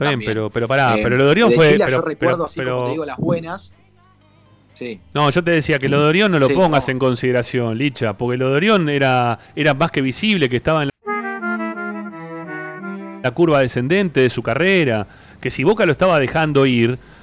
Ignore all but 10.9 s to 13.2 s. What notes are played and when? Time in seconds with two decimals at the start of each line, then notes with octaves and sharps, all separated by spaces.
11.05 A#3 G#4
11.22 G4
11.40 A3 F4
11.57 E4
11.75 G#3 F4
11.92 E4
12.03 F4
12.10 E3 E4
12.28 E4
12.45 D#3 F#4
12.80 G3 F4
12.98 E4